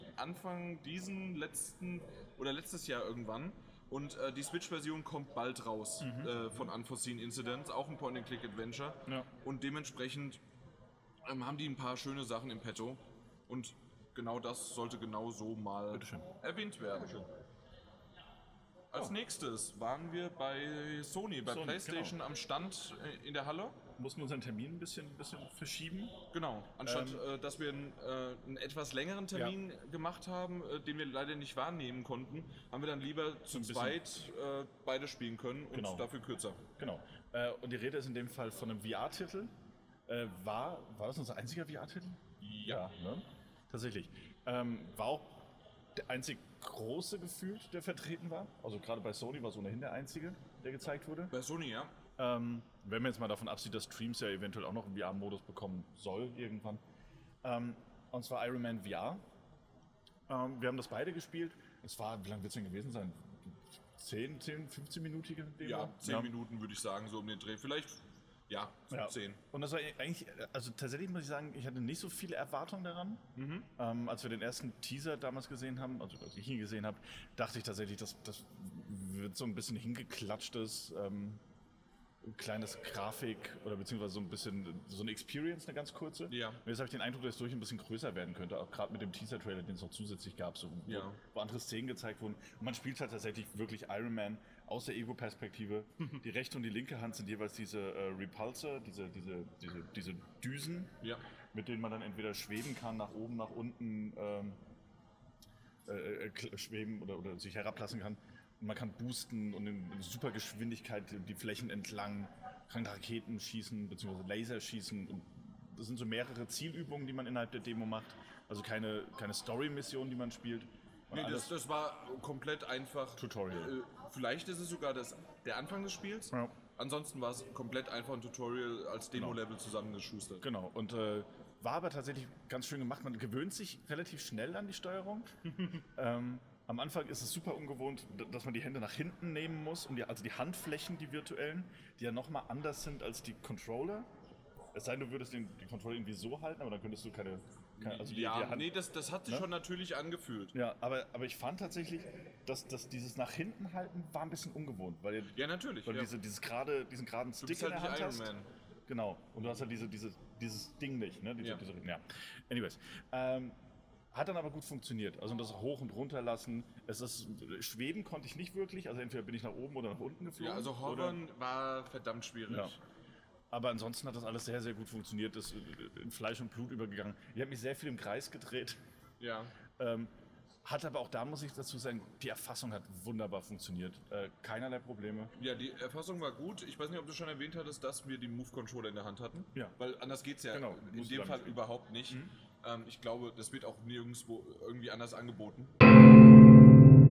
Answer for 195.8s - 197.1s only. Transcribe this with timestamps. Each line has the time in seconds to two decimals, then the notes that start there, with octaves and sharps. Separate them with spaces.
195.81 D2 A2 C3 B4 C5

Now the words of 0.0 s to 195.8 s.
Anfang diesen letzten oder letztes Jahr irgendwann. Und äh, die Switch-Version kommt bald raus mhm. äh, von Unforeseen Incidents, auch ein Point-and-Click-Adventure. Ja. Und dementsprechend ähm, haben die ein paar schöne Sachen im Petto. Und genau das sollte genau so mal erwähnt werden. Als oh. nächstes waren wir bei Sony, bei Sony, PlayStation genau. am Stand äh, in der Halle. Mussten wir unseren Termin ein bisschen, ein bisschen verschieben. Genau, anstatt ähm, äh, dass wir einen, äh, einen, etwas längeren Termin ja. gemacht haben, äh, den wir leider nicht wahrnehmen konnten, haben wir dann lieber zu zweit äh, beide spielen können und genau. dafür kürzer. Genau. Äh, und die Rede ist in dem Fall von einem VR-Titel. war, war das unser einziger VR-Titel? Ja. ja ne? Tatsächlich. Ähm, war auch der einzig große gefühlt, der vertreten war. Also gerade bei Sony war es ohnehin der einzige, der gezeigt wurde. Bei Sony, ja. Ähm, wenn man jetzt mal davon absieht, dass Streams ja eventuell auch noch einen VR-Modus bekommen soll irgendwann. Ähm, und zwar Iron Man VR. Ähm, wir haben das beide gespielt. Es war, wie lange wird es denn gewesen sein? 10, 10, 15-minütige Demo? Ja, 10 ja. Minuten würde ich sagen, so um den Dreh. Vielleicht ja, ja. 10. Und das war eigentlich, also tatsächlich muss ich sagen, ich hatte nicht so viele Erwartungen daran. Mhm. Ähm, als wir den ersten Teaser damals gesehen haben, also als ich ihn gesehen habe, dachte ich tatsächlich, das, das wird so ein bisschen hingeklatschtes ähm, kleines Grafik oder beziehungsweise so ein bisschen so eine Experience, eine ganz kurze. Ja. Und jetzt habe ich den Eindruck, dass es durch ein bisschen größer werden könnte, auch gerade mit dem Teaser-Trailer, den es noch zusätzlich gab, so, ja. wo, andere Szenen gezeigt wurden. Und man spielt halt tatsächlich wirklich Iron Man aus der Ego-Perspektive. die rechte und die linke Hand sind jeweils diese äh, Repulsor, diese, diese, diese, diese Düsen, ja. mit denen man dann entweder schweben kann, nach oben, nach unten ähm, äh, äh schweben oder, oder sich herablassen kann man kann boosten und in, super Geschwindigkeit die Flächen entlang, kann Raketen schießen bzw. Laser schießen. Und das sind so mehrere Zielübungen, die man innerhalb der Demo macht. Also keine, keine Story-Mission, die man spielt. Nee, das, das, war komplett einfach. Tutorial. Äh, vielleicht ist es sogar das, der Anfang des Spiels. Ja. Ansonsten war es komplett einfach ein Tutorial als genau. Demo-Level genau. zusammengeschustert. Genau. Und äh, war aber tatsächlich ganz schön gemacht. Man gewöhnt sich relativ schnell an die Steuerung. ähm, am Anfang ist es super ungewohnt, dass man die Hände nach hinten nehmen muss, und die, also die Handflächen, die virtuellen, die ja nochmal anders sind als die Controller. Es sei denn, du würdest den, die Controller irgendwie so halten, aber dann könntest du keine. keine also die, ja, die Hand, nee, das, das hat sich ne? schon natürlich angefühlt. Ja, aber, aber ich fand tatsächlich, dass, dass dieses nach hinten halten war ein bisschen ungewohnt. Weil, ja, natürlich. Weil ja. Diese, dieses grade, diesen geraden Stick in halt der Hand Iron hast. Man. Genau. Und du hast halt diese, diese, dieses Ding nicht. Ne? Diese, ja. Diese, ja. Anyways. Ähm, Hat dann aber gut funktioniert. Also das Hoch- und Runterlassen. Es ist, Schweben konnte ich nicht wirklich. Also entweder bin ich nach oben oder nach unten geflogen. Ja, also Hovern war verdammt schwierig. Ja. Aber ansonsten hat das alles sehr, sehr gut funktioniert. Ist äh, in Fleisch und Blut übergegangen. Ich habe mich sehr viel im Kreis gedreht. Ja. Ähm, hat aber auch da, muss ich dazu sagen, die Erfassung hat wunderbar funktioniert. Äh, keinerlei Probleme. Ja, die Erfassung war gut. Ich weiß nicht, ob du schon erwähnt hattest, dass wir die Move-Controller in der Hand hatten. Ja. Weil anders geht's ja Genau, in dem Fall. Mhm. überhaupt nicht. Ähm, ich glaube, das wird auch nirgendwo irgendwie anders angeboten.